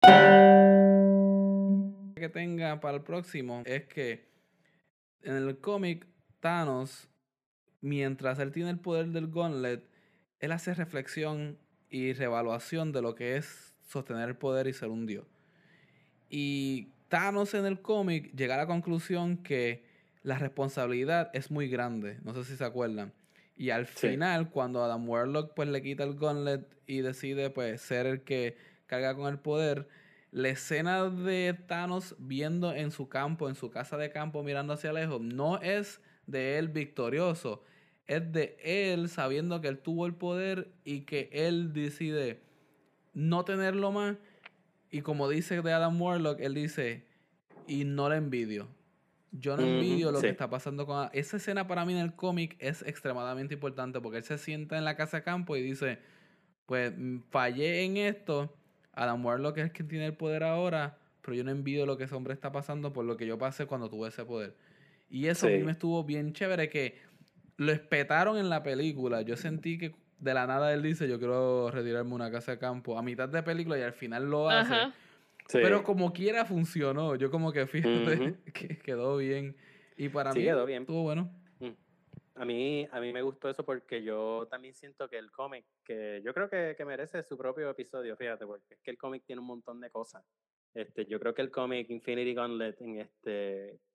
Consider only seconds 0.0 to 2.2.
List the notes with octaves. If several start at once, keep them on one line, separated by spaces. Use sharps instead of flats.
G3 F#5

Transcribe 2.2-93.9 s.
que tenga para el próximo es que en el cómic, Thanos, mientras él tiene el poder del Gauntlet, él hace reflexión y reevaluación de lo que es sostener el poder y ser un dios. Y Thanos en el cómic llega a la conclusión que la responsabilidad es muy grande. No sé si se acuerdan. Y al final, cuando Adam Warlock pues le quita el gauntlet y decide pues ser el que carga con el poder, la escena de Thanos viendo en su campo, en su casa de campo, mirando hacia lejos, no es de él victorioso, es de él sabiendo que él tuvo el poder y que él decide no tenerlo más. Y como dice de Adam Warlock, él dice, y no la envidio. Yo no envidio lo que está pasando con... Esa escena para mí en el cómic es extremadamente importante porque él se sienta en la casa de campo y dice, pues mm, fallé en esto Adam Warlock es quien tiene el poder ahora, pero yo no envidio lo que ese hombre está pasando por lo que yo pasé cuando tuve ese poder. Y eso a mí me estuvo bien chévere que lo espetaron en la película. Yo sentí que de la nada él dice, yo quiero retirarme una casa de campo a mitad de película y al final lo hace. Pero como quiera funcionó. Yo como que fíjate que quedó bien. Y para mí quedó bien. estuvo bueno. A mí, a mí me gustó eso porque yo también siento que el cómic, que yo creo que, que, merece su propio episodio, fíjate, porque es que el cómic tiene un montón de cosas. Este, yo creo que el cómic Infinity Gauntlet en este,